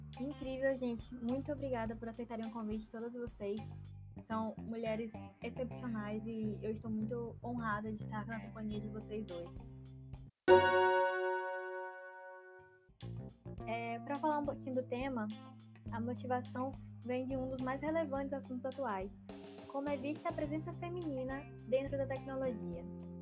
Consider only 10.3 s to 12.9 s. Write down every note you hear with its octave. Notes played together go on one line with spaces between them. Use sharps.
F#4 C#5 A#5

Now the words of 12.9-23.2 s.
É, Para falar um pouquinho do tema, a motivação vem de um dos mais relevantes assuntos atuais, como é vista a presença feminina dentro da tecnologia,